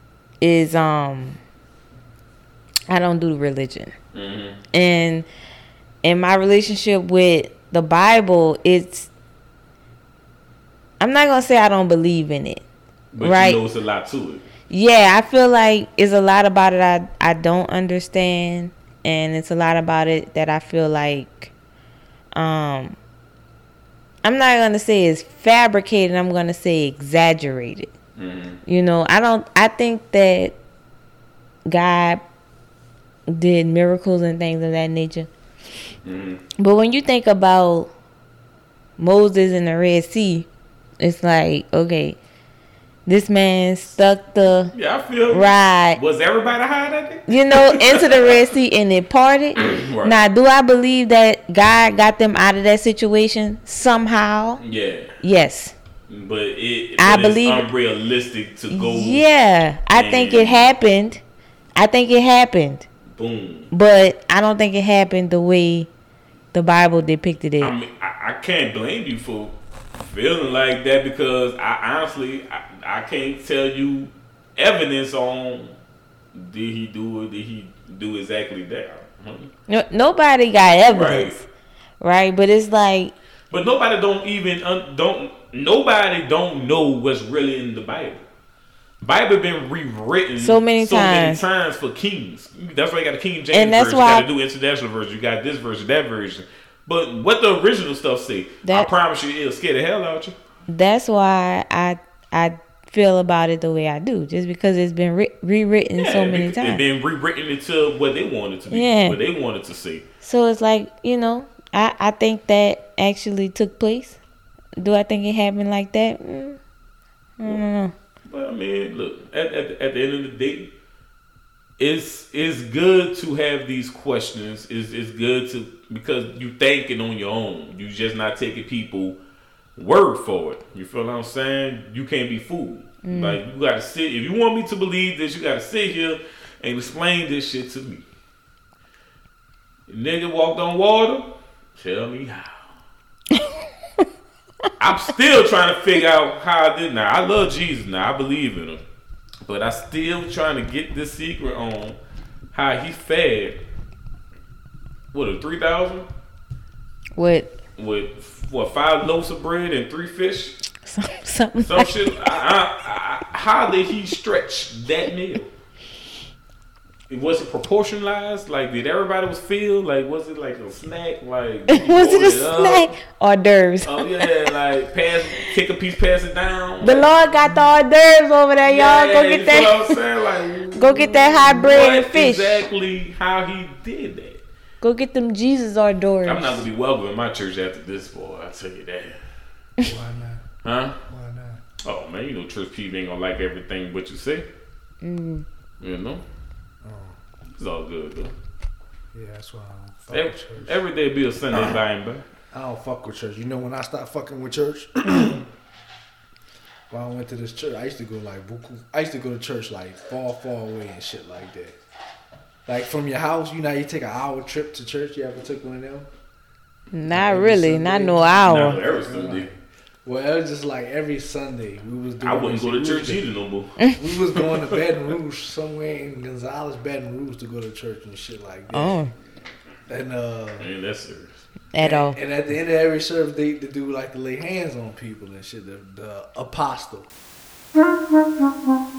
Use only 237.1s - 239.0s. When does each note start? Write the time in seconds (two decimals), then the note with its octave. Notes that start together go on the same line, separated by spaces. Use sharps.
237.74 D#4
237.83 F4
238.10 D#4
238.38 C#4
238.65 C4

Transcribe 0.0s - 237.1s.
is um I don't do religion. mhm. And in my relationship with the Bible, it's I'm not gonna say I don't believe in it. But Right. you know it's a lot to it. Yeah, I feel like it's a lot about it I I don't understand and it's a lot about it that I feel like um I'm not gonna say it's fabricated, I'm gonna say exaggerated. Mhm. You know, I don't I think that God did miracles and things of that nature. Mhm. But when you think about Moses in the Red Sea, it's like, okay, this man stuck the Yeah, I feel. ride, Was everybody high that day? you know, into the Red Sea and it parted. Right. Now, do I believe that God got them out of that situation somehow? Yeah, Yes. but it. I but it's believe- unrealistic to go. Yeah, I think it happened. I think it happened. Boom. But I don't think it happened the way the Bible depicted it. I mean, I, I can't blame you for feeling like that because I honestly, I, I can't tell you evidence on did he do it? Did he do exactly that? No, nobody got evidence, right. But it's like, But nobody don't even un, don't nobody don't know what's really in the Bible. Bible been rewritten So many so times. many times for kings. That's why you got the King James And that's version. why- you got to do international version. You got this version, that version. But what the original stuff say, I That- promise you, it'll scare the hell out you. that's why I I feel about it the way I do, just because it's been re- rewritten so many times. It been rewritten into what they wanted to be, Yeah. what they wanted to see. So it's like, you know, I, I think that actually took place. Do I think it happened like that? Mm, I don't know. But I mean, look at at, at the end of the day, it's it's good to have these questions. It's it's good to because you thinking on your own. You just not taking people word for it. You feel what I'm saying? You can't be fooled. Mm. Like you gotta sit. If you want me to believe this, you gotta sit here and explain this shit to me. Nigga walked on water. Tell me how. I'm still trying to figure out how I did. Now I love Jesus. Now I believe in him, but I still trying to get this secret on how he fed. What a three thousand With with what five loaves of bread and three fish. some, something Some like shit. I, I, I, how did he stretch that meal? It was it proportionalized? Like did everybody was filled? Like was it like a snack? Like Was it a up? snack? Hors d'oeuvres. Oh yeah, like pass, take a piece, pass it down. The Lord got the hors d'oeuvres over there, y'all. Go Yeah, get you feel what I'm that. saying? Like, Go get that high bread what and fish. Exactly how he did that. Go get them Jesus hors d'oeuvres. I'm not gonna be welcome in my church after this, boy. I tell you that. Why not? Huh? Why not? Oh man, you know church people ain't gonna like everything what you say. Mm. You know, it's all good though. yeah, that's why I don't fuck Every, with church. every day be a Sunday by and by. I don't fuck with church. You know when I stopped fucking with church? when I went to this church, I used to go like buku. I used to go to church like far, far away and shit like that. Like from your house, you know, you take an hour trip to church. You ever took one of them? Not Every really. Not no Not hour. every Sunday. Well, it was just like every Sunday we was doing. I wouldn't go to this. church either no more. We was going to Baton Rouge somewhere in Gonzales, Baton Rouge to go to church and shit like that. Oh, And uh, Ain't that serious? at all. And at the end of every service, they, they do like to lay hands on people and shit. The, the apostle.